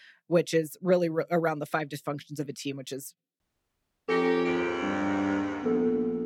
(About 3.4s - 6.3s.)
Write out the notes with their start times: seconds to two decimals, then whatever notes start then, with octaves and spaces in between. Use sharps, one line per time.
4.08 F2 C#4 D#4 G4 A4 A#6 C#7
4.45 D#2 G#2 D7
4.81 G2
5.63 A#1 B3 A4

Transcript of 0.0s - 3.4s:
which is really re- around the five dysfunctions of a team, which is